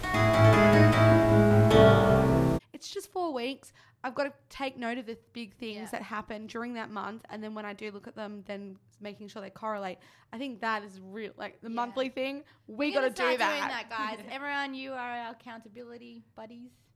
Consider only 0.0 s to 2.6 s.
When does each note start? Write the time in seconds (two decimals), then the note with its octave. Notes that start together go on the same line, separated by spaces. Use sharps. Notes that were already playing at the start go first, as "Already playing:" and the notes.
0.03 F#4
0.13 A2 E4 G#4
0.33 A2 C#4 E4
0.44 A4
0.53 G#3 E4 G#4
0.73 A2 D#4 F#4
0.92 A2 C#4 E4
1.12 A2
1.31 G#3
1.51 A2
1.70 C2 A3 C#4
1.91 C3
2.10 C3
2.29 E3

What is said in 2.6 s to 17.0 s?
it's just four weeks. I've got to take note of the big things Yeah. that happen during that month. And then when I do look at them, then making sure they correlate. I think that is real. Like the Yeah. monthly thing, we got to do that. Doing that, guys. Everyone, you are our accountability buddies.